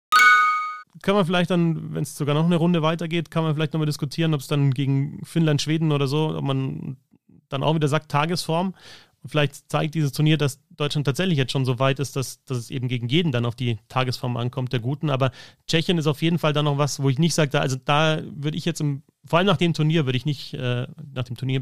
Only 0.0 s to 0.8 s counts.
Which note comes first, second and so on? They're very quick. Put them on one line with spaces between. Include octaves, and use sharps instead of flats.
D#6 F#6 C#7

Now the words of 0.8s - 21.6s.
können wir vielleicht dann, wenn es sogar noch eine Runde weitergeht, kann man vielleicht nochmal diskutieren, ob es dann gegen Finnland, Schweden oder so, ob man dann auch wieder sagt Tagesform. vielleicht zeigt dieses Turnier, dass Deutschland tatsächlich jetzt schon so weit ist, dass, dass es eben gegen jeden dann auf die Tagesform ankommt, der Guten. Aber Tschechien ist auf jeden Fall dann noch was, wo ich nicht sage, also da würde ich jetzt im, vor allem nach dem Turnier würde ich nicht, äh, nach dem Turnier